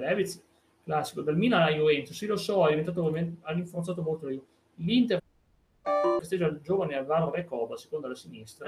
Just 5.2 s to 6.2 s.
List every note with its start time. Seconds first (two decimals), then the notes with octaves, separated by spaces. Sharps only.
5.86 D4 D5 E5 G5
6.04 F4 C6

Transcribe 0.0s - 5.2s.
Davids, classico. Dal Milan alla Juventus, sì lo so, è diventato, ha rinforzato molto io. L'Inter